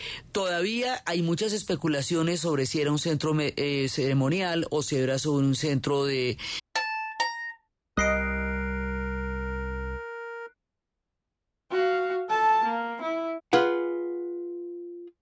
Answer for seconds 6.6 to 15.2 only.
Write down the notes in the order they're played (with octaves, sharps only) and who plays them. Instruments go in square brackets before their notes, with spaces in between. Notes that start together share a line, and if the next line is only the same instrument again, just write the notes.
[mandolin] A5
A#5
[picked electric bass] C2 G3 [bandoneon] A#4 [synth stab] D#5 [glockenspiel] F#6 C7 D7
[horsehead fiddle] F#4 F5
A4 A5
A#3
E4
[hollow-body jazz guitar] F4 G#4 B4 F#5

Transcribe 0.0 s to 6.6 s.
todavía hay muchas especulaciones sobre si era un centro eh, ceremonial o si era sobre un centro de,